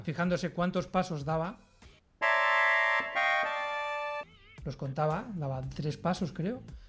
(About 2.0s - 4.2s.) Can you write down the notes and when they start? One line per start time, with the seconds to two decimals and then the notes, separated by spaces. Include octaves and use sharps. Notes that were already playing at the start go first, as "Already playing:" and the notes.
2.22 C#5 D5 E5 A5 A#5 C6
3.16 D#5 F5 G5 C#6
3.45 D5 A5